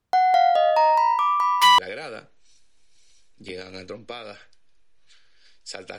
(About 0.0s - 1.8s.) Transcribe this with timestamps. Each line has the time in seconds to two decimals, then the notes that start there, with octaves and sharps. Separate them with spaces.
0.13 F#5
0.34 F5
0.55 D#5
0.76 A#5
0.97 B5
1.19 D6
1.40 B5
1.61 B5 D6